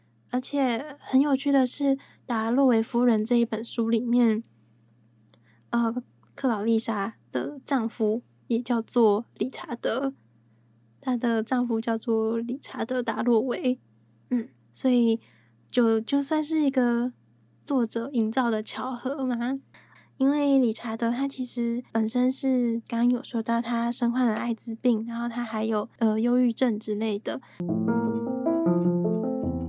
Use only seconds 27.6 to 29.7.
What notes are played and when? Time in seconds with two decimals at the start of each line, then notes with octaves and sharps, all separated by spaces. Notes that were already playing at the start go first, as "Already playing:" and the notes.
Already playing: F3
27.69 A2
27.88 A#3
28.07 A#3
28.27 C4
28.46 E4
28.66 F3
28.85 F3
29.04 A3
29.23 C4
29.43 E2